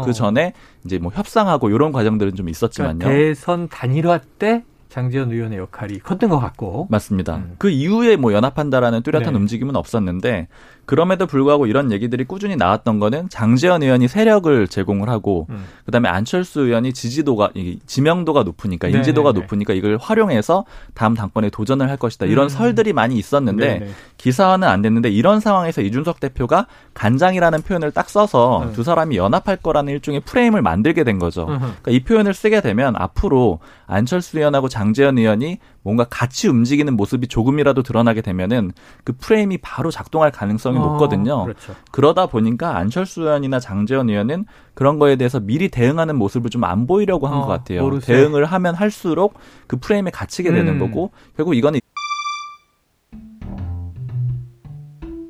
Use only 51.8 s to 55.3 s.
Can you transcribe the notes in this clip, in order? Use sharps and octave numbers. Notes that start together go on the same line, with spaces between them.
D6
A3
D#1
F2
C3
B2
F4
D3
E4